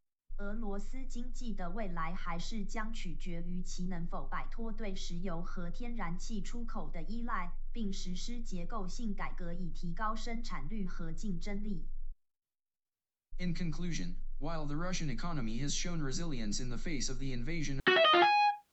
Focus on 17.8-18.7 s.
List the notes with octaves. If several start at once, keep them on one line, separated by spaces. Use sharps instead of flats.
F#4
E5
D#5
F4
G#5